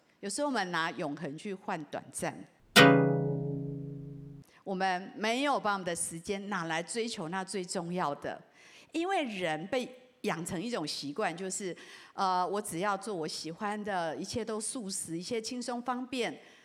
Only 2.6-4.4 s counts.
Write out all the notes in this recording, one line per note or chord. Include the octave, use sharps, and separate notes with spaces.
C#3 E3 G3 D#4 B4 F5